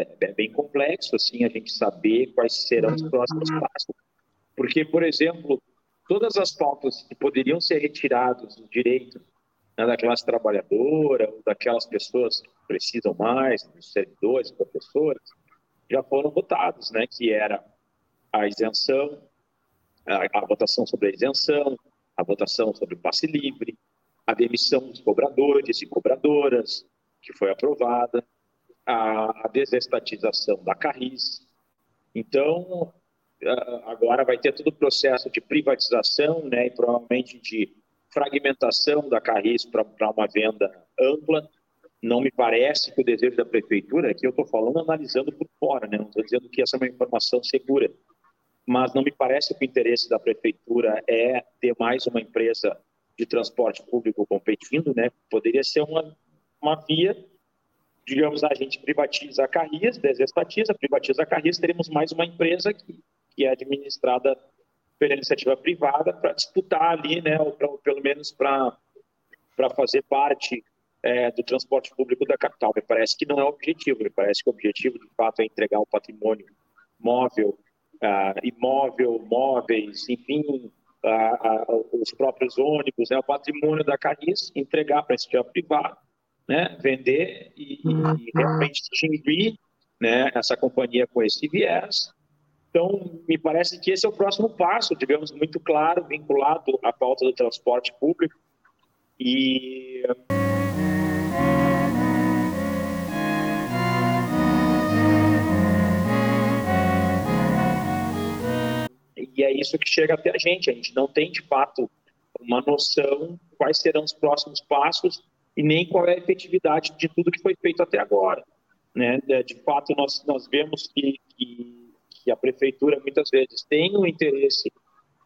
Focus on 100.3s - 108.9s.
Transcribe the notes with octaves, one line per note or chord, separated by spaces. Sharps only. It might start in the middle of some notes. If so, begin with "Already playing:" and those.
Already playing: G#2 F#3 C#4
F#2 D#3 F#3
D#2 C#3 F#3 C#4 F4
A#2 F#3 B3 D#4
F2 F3 G#3 C#4
D#3 G#3 C#4 F4 G#5
B2 F#3 B3 F4 F5
D#2 D#3 F#3 B3 D#4 D#5
G#2 D#3 A#3 D#4
F#2 F3 G#3
A#2 G#3 C#4 G#4
F#2 F3 G#3 C#4 F#4
D#2 C#3 F3 G#3 B3 G#4
F#4
F#2 D#3 A#3 F#4
G#4
B2 A#3 D#4 B4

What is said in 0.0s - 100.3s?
é, bem complexo assim a gente saber quais serão os próximos passos. Porque, por exemplo, todas as pautas que poderiam ser retiradas do direito né, da classe trabalhadora, ou daquelas pessoas que precisam mais, dos servidores, professores, já foram votadas, né, que era a isenção, a, a votação sobre a isenção, a votação sobre o passe livre, a demissão dos cobradores e cobradoras, que foi aprovada, a, desestatização da Carris. Então, agora vai ter todo o processo de privatização, né, e provavelmente de fragmentação da Carris para uma venda ampla. Não me parece que o desejo da prefeitura, aqui eu estou falando analisando por fora, né, não estou dizendo que essa é uma informação segura, mas não me parece que o interesse da prefeitura é ter mais uma empresa de transporte público competindo, né? Poderia ser uma uma via digamos, a gente privatiza a Carris, desestatiza, privatiza a Carris, teremos mais uma empresa que, que é administrada pela iniciativa privada para disputar ali, né, ou pra, pelo menos para fazer parte é, do transporte público da capital. Me parece que não é o objetivo, me parece que o objetivo, de fato, é entregar o patrimônio móvel, uh, imóvel, móveis, enfim, uh, uh, os próprios ônibus, né, o patrimônio da Caris, entregar para a iniciativa privada, né, vender e, e uhum. realmente extinguir né, essa companhia com esse viés. Então, me parece que esse é o próximo passo, digamos, muito claro, vinculado à pauta do transporte público. E,